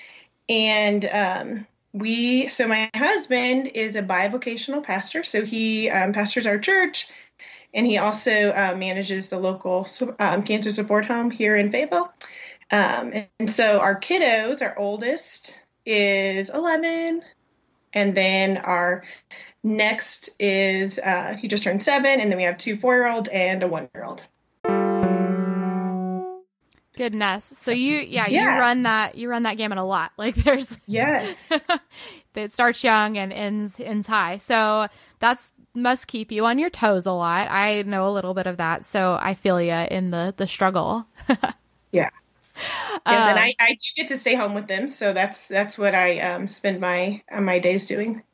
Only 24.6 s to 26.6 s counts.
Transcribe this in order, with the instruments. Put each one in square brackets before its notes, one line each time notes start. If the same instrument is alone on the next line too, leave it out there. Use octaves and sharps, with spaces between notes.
[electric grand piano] G3 A4 [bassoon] F4
[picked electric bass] F#3
[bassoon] F#4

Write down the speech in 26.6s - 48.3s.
Goodness. So you, yeah, yeah, you run that, you run that gamut a lot. Like there's, yes, it starts young and ends ends high. So that's must keep you on your toes a lot. I know a little bit of that, so I feel you in the the struggle. yeah. Yes, and I, I do get to stay home with them, so that's that's what I um, spend my uh, my days doing.